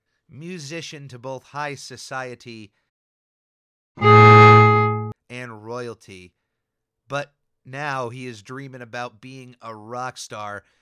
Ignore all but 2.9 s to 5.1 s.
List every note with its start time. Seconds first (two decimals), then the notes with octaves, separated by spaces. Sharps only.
4.00 A2 G#4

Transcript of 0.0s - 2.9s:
musician to both high society